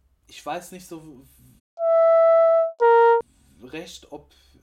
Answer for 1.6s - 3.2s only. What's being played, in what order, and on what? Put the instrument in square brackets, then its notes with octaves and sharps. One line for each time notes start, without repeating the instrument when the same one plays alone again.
[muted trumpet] E5
A#4